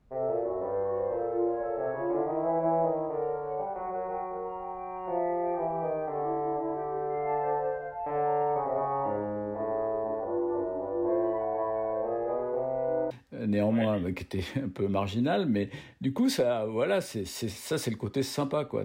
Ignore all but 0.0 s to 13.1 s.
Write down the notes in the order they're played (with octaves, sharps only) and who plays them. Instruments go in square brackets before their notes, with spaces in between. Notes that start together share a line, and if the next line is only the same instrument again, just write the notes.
[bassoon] C3 [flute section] A4
[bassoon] A#2 [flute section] F#4
[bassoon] F#2 [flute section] A4
[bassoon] G2 [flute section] C5
[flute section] F#4
C5
[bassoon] A#2 [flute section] A4
[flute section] F4
C#5
[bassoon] A#2 [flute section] A4
[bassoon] C3 [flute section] C#5
[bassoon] C#3 [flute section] F4
[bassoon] D3 [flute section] E4
[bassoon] D#3 [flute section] E4
[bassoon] E3 [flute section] C#5
[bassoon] E3 [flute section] E4
[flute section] E4
[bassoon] D#3
[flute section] C#5
[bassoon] D3 [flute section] A#4
[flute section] C#5
F#5
[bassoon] G3 [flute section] F#5
[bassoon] F#3 [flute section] C#5
[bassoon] F#3 [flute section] A#4
[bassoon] F#3 [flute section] G5
[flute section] A#4
[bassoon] F#3
[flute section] A#5
G5
G5
A#5
[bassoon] F3 [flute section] E5
[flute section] G4
G5
[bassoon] E3 [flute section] G4
[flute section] G5
[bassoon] D#3
[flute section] G4
[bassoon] D3 [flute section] C#4
[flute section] E4
E4
[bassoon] D3 [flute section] E4
[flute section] G4
G4
F5
A5
C5
C5
F5
A5
[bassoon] D3 [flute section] C#5
[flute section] A#5
F#5
[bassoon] C#3 [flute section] F#5
[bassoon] C3
[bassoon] C#3 [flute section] F#5
[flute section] A#5
[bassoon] G#2 [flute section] G#4
[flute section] G#4
D4
[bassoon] A2 [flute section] D4
[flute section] G#4
G#4
[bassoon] A2 [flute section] D4
[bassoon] G2 [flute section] F4
[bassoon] G2 [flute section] D4
[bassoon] F#2 [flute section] D4
[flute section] D4
[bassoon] G2
[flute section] F4
[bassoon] A2 [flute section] C5
[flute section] B5
F#5
[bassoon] A2 [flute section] B5
[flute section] F#5
C5
[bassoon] A#2 [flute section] G#4
[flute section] B4
[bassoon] B2
[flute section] B4
[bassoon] C3 [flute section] B4
[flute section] B4
D#4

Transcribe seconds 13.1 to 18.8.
euh, néanmoins, mais qui était un peu marginal, mais du coup, ça, voilà, c'est, c'est, ça, c'est le côté sympa, quoi.